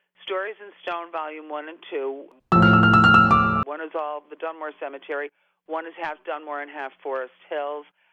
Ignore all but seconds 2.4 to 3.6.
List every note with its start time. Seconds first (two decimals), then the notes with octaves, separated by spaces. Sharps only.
2.52 A2 F3 E6
2.62 F6
2.73 E6
2.83 F6
2.94 E6
3.04 F6
3.14 E6
3.31 D6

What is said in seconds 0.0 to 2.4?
Stories in Stone, Volume 1 and 2.